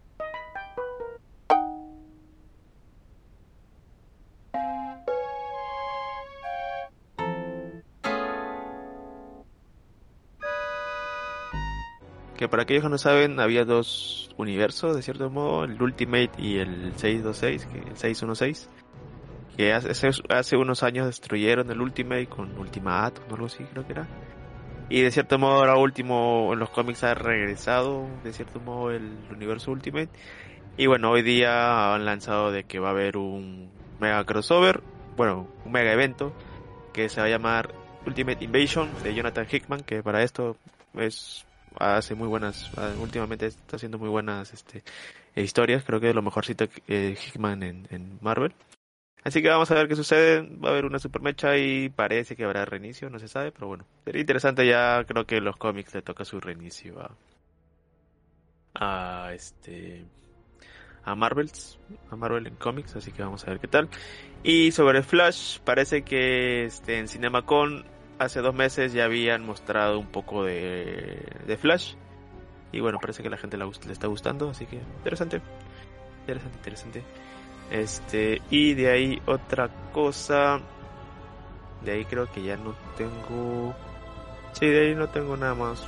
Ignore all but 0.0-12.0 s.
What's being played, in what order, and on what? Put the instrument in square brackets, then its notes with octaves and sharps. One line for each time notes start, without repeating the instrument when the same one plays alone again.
[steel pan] D#5
B5
G5
B4
A#4
[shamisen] D#4 F#5 G5
[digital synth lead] C4 [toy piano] F5 [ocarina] G#5
[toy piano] B4 [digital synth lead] C#5 [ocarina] G#5
[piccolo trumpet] C6
[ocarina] F5 [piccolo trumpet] G5
[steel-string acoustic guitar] E3 F3 [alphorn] C4 [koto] A4 [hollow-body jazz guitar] A#5
[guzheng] A3 B3 C#4 F4 G#4 A4
[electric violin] B4 D#6 [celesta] D5 G#6
[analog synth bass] G#1 [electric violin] A#5